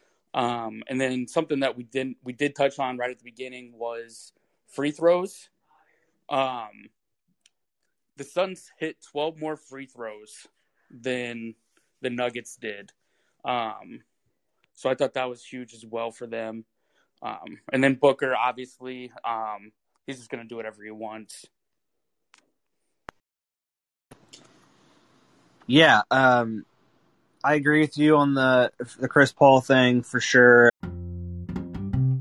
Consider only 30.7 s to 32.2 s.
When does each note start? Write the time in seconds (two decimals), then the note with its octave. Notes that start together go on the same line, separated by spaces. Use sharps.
30.83 F2
31.49 E2
31.56 F2
31.74 G2
31.93 C3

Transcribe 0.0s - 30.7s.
Um, and then something that we didn't we did touch on right at the beginning was free throws. Um, the Suns hit 12 more free throws than the Nuggets did. Um, so I thought that was huge as well for them. Um, and then Booker, obviously, um, he's just going to do whatever he wants. Yeah, um, I agree with you on the the Chris Paul thing for sure.